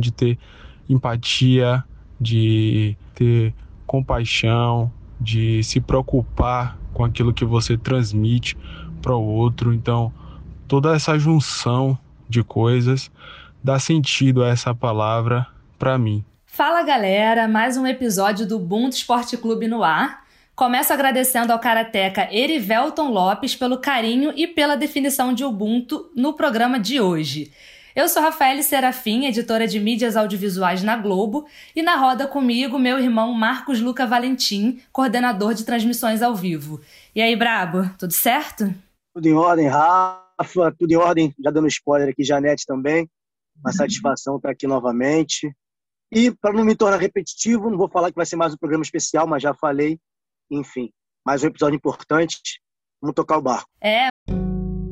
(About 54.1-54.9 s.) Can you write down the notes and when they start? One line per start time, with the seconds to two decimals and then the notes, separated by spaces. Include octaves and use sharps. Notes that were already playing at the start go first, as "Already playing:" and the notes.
54.28 G#1 F#3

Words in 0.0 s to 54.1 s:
de ter empatia, de ter compaixão, de se preocupar com aquilo que você transmite para o outro. Então, toda essa junção de coisas dá sentido a essa palavra para mim. Fala galera, mais um episódio do Ubuntu Esporte Clube no ar. Começo agradecendo ao karateca Erivelton Lopes pelo carinho e pela definição de Ubuntu no programa de hoje. Eu sou Rafael Serafim, editora de mídias audiovisuais na Globo, e na roda comigo meu irmão Marcos Luca Valentim, coordenador de transmissões ao vivo. E aí, Brabo, tudo certo? Tudo em ordem, Rafa, tudo em ordem. Já dando spoiler aqui, Janete também. Uma satisfação estar aqui novamente. E para não me tornar repetitivo, não vou falar que vai ser mais um programa especial, mas já falei. Enfim, mais um episódio importante. Vamos tocar o barco. É,